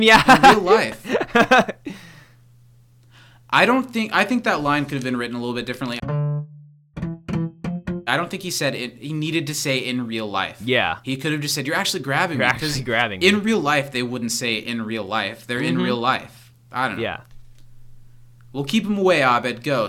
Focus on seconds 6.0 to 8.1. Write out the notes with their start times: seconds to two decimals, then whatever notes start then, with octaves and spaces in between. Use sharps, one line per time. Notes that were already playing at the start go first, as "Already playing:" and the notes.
6.02 C#3
6.08 D3
6.97 D3
7.02 E3
7.28 F3
7.33 E3
7.64 F3
7.87 F3